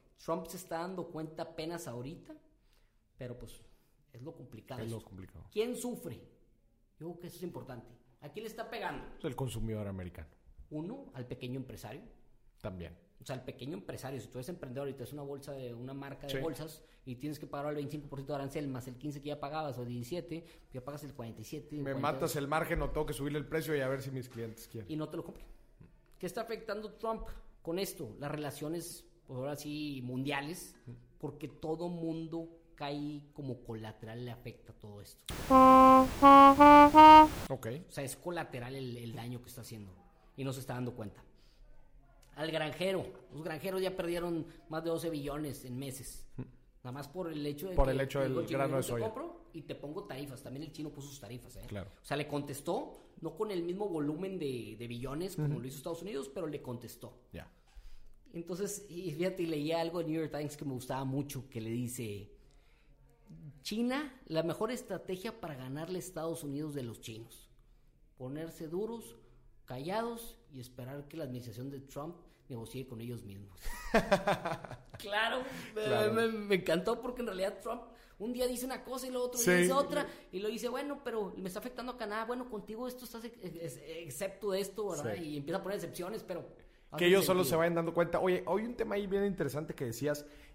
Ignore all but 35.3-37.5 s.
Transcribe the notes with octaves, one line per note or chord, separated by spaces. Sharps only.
C4
C#4
D4
D#4